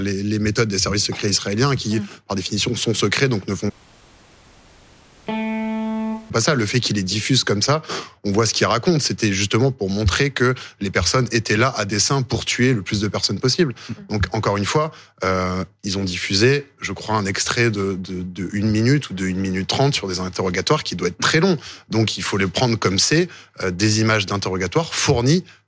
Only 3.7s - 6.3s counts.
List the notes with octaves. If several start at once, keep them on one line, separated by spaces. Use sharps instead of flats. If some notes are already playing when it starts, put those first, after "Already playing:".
A3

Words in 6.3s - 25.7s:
pas ça. Le fait qu'ils les diffusent comme ça, on voit ce qu'ils racontent. C'était justement pour montrer que les personnes étaient là à dessein pour tuer le plus de personnes possible. Donc, encore une fois, euh, ils ont diffusé, je crois, un extrait de, de, de une minute ou de une minute trente sur des interrogatoires qui doit être très long. Donc, il faut les prendre comme c'est, euh, des images d'interrogatoires fournies